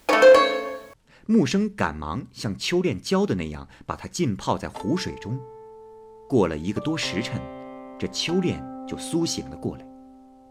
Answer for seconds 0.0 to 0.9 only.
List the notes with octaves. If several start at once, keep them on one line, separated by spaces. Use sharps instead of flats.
C#3 A3 C#5
C5
C#5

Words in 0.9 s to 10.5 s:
木生赶忙像秋恋教的那样，把他浸泡在湖水中。过了一个多时辰，这秋恋就苏醒了过来。